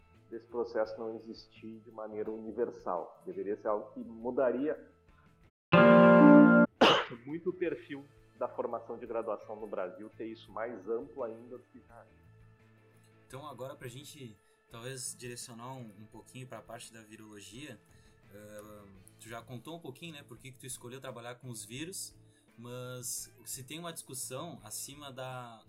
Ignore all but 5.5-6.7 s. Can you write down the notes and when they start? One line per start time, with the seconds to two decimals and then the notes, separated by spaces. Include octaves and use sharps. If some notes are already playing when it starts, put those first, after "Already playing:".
5.73 F3 G3 A#3
6.21 D4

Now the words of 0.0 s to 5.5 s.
desse processo não existir de maneira universal. Deveria ser algo que mudaria